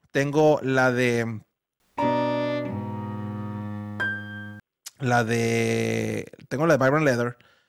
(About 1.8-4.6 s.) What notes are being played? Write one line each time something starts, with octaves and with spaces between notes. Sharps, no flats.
B2 D4 A#5
G#2
G6